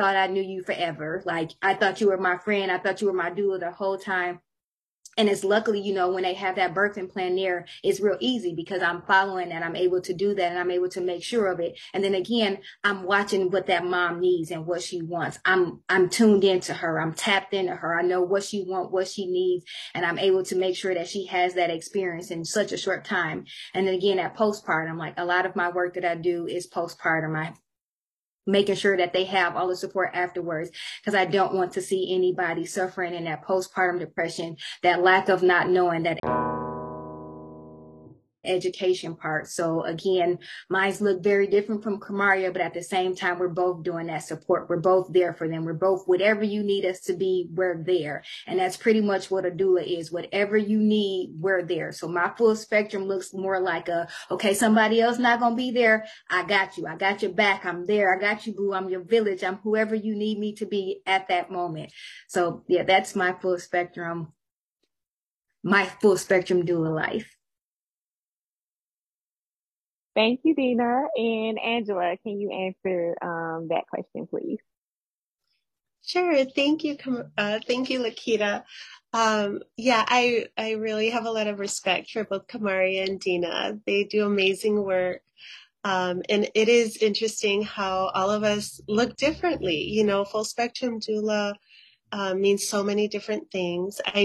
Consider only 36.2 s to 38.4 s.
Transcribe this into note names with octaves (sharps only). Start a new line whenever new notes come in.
D#2 B2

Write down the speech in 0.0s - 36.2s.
thought I knew you forever. Like, I thought you were my friend. I thought you were my doula the whole time and it's luckily, you know, when they have that birthing plan there, it's real easy because I'm following and I'm able to do that and I'm able to make sure of it. And then again, I'm watching what that mom needs and what she wants. I'm, I'm tuned into her. I'm tapped into her. I know what she wants, what she needs, and I'm able to make sure that she has that experience in such a short time. And then again, at postpartum, like a lot of my work that I do is postpartum. I making sure that they have all the support afterwards because I don't want to see anybody suffering in that postpartum depression, that lack of not knowing that